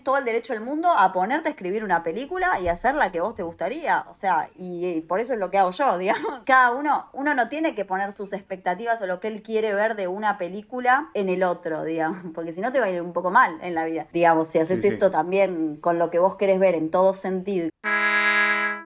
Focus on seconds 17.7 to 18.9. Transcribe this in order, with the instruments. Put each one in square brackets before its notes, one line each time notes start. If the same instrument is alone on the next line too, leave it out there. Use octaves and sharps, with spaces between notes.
[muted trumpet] G#3 [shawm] E4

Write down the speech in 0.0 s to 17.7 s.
todo el derecho del mundo a ponerte a escribir una película y hacer la que vos te gustaría. O sea, y, por eso es lo que hago yo, digamos. Cada uno, uno no tiene que poner sus expectativas o lo que él quiere ver de una película en el otro, digamos. Porque si no te va a ir un poco mal en la vida. Digamos, si haces esto también con lo que vos querés ver en todo sentido y